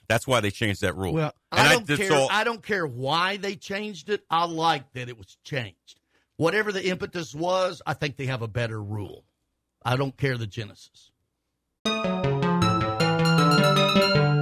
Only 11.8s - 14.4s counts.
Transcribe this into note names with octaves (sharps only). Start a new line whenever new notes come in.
A3 D#6
F#3
C#3
F3
A2 E6
A2
E3 F6
E3
F6
D3 E6
F6
G3
E6
G3 D#6
E6
G3
F6
D3